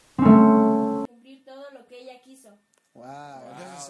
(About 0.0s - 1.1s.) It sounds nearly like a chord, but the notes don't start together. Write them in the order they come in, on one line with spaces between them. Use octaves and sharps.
C4 C#4 A3